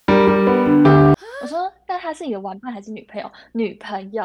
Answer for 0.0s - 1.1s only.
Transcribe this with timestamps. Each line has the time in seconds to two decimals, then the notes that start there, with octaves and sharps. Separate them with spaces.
0.08 G3 A#4
0.27 G3
0.47 B3
0.66 D3
0.85 D2 G4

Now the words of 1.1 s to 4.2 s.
我说：“那他是你的玩伴还是女朋友？”女朋友。